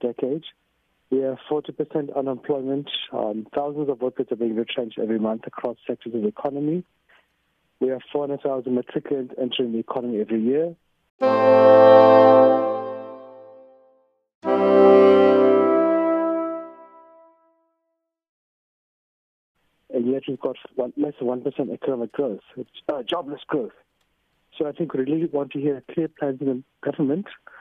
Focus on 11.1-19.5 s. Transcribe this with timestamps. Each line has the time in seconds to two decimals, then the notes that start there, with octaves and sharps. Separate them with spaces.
11.22 A2 A3 C4 G4
14.43 G2 G3 C4 E4
14.83 G4
15.24 E4